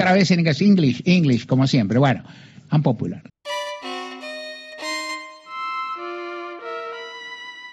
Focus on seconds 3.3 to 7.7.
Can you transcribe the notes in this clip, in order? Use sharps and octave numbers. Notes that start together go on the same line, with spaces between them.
D5 B5
C4 F#4
D#5
D#4 C6
C6 E6
F4 D5
A#4 E5
B5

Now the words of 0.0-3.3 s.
Otra vez en inglés, English, English, como siempre. Bueno, unpopular.